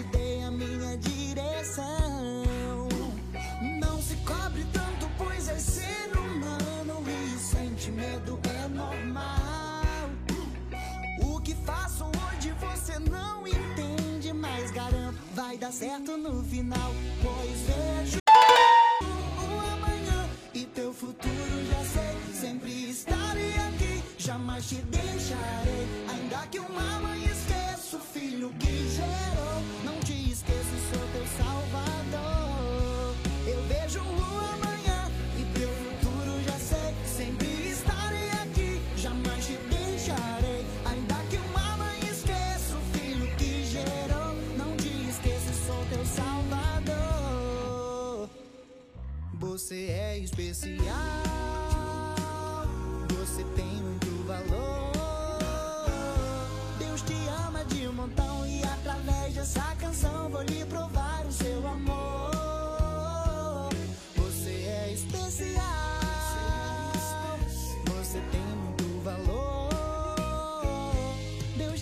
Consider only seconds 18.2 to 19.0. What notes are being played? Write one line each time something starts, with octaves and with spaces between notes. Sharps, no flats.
A5
B4
E5
B4
A#5